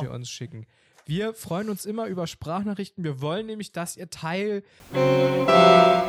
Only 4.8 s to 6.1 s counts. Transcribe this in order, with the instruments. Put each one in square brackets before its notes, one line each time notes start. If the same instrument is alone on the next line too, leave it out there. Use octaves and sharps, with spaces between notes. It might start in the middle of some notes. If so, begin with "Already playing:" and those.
[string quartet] C#3 F#3 C4
[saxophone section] G2 G4 E5 [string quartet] F3 F#3 F5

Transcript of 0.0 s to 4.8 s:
könnt ihr uns schicken. Wir freuen uns immer über Sprachnachrichten. Wir wollen nämlich, dass ihr Teil